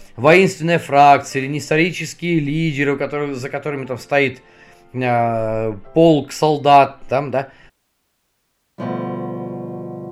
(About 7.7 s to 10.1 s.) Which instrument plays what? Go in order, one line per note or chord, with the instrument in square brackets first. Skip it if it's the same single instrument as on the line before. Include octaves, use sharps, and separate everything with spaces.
[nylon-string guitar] D2 B2 F3 G3